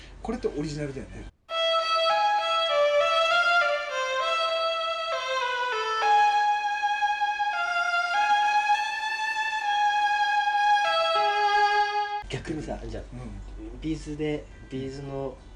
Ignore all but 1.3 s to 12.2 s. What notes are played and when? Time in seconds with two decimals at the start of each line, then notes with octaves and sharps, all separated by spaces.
1.50 E5
1.81 E5
2.10 G#5
2.40 E5
2.71 D5
3.01 E5
3.31 F5
3.61 D5
3.91 C5
4.22 E5
4.52 E5
5.12 C5
5.42 B4
5.72 A4
6.02 G#5
6.32 G#5
7.53 F5
8.14 G#5
8.44 G#5
8.74 A5
9.65 G#5
10.55 G#5
10.85 E5
11.15 G#4